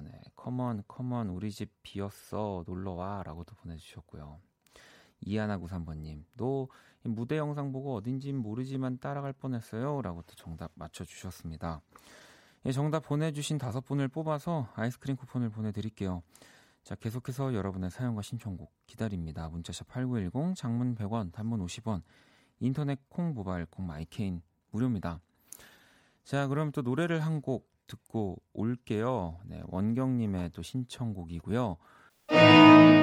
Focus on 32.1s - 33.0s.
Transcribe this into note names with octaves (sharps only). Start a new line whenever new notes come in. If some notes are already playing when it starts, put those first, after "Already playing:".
A2 E3 B3 D#4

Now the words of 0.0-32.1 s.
네. 컴온 컴온 우리 집 비었어 놀러 와라고도 보내 주셨고요. 이하나 93번 님. 너 무대 영상 보고 어딘진 모르지만 따라갈 뻔했어요 라고 또 정답 맞춰 주셨습니다. 예, 정답 보내 주신 다섯 분을 뽑아서 아이스크림 쿠폰을 보내 드릴게요. 자, 계속해서 여러분의 사연과 신청곡 기다립니다. 문자샵 8910 장문 100원, 단문 50원. 인터넷 콩 모바일 콩 마이케이는 무료입니다. 자, 그럼 또 노래를 한 곡 듣고 올게요. 네, 원경님의 또 신청곡이고요.